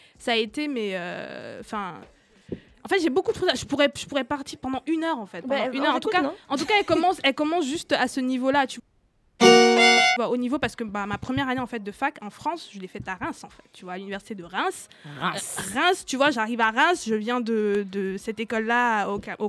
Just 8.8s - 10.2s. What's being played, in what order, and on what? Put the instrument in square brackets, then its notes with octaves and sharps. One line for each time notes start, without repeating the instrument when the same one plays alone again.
[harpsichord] A#3 F#4 A#4 [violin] F#5
[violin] F5 F#5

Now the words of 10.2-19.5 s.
vois, au niveau parce que bah, ma première année en fait de fac en France, je l'ai faite à Reims en fait, tu vois, à l'université de Reims. Reims. Reims, tu vois, j'arrive à Reims, je viens de, de cette école-là au, Ca- au